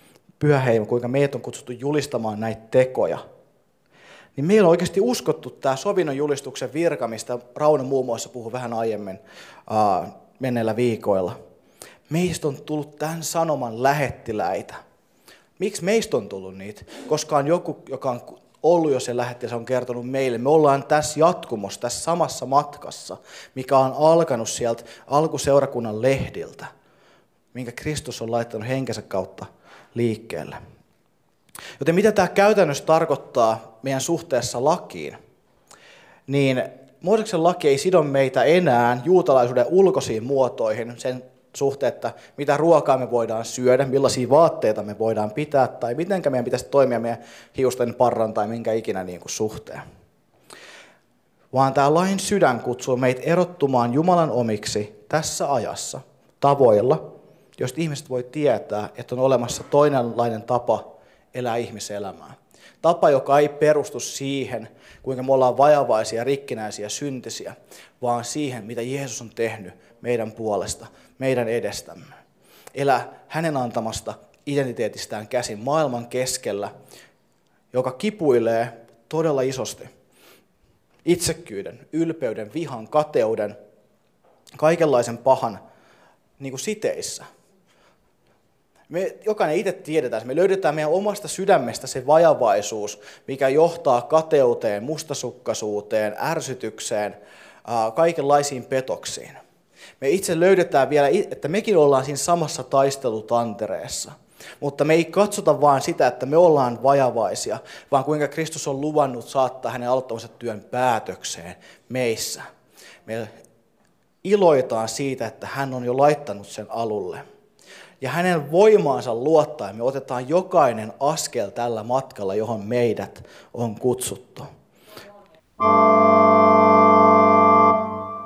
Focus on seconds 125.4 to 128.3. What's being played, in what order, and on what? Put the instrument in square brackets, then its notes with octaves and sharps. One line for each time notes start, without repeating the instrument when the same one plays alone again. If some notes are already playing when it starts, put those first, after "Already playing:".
[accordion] G2 A3 C6 D6